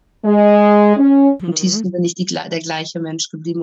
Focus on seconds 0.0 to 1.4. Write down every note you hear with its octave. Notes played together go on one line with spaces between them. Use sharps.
G#3
C#4